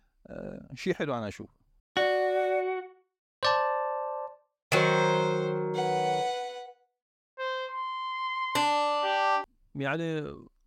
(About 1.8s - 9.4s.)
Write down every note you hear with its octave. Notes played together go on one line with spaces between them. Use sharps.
F#4 D5
C5 D5 A5
D#3 F#3 C5
B4 F#5
C5
C6
D4
G4